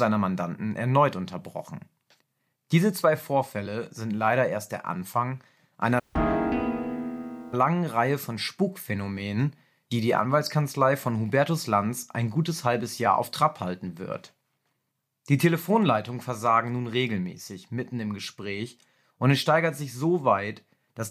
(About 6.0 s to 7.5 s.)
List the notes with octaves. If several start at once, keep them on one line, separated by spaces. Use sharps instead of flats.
D#3 A#3 C#4 E4 G#4
B3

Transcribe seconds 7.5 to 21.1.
langen Reihe von Spukphänomenen, die die Anwaltskanzlei von Hubertus Lanz ein gutes halbes Jahr auf Trab halten wird. Die Telefonleitungen versagen nun regelmäßig mitten im Gespräch und es steigert sich so weit, dass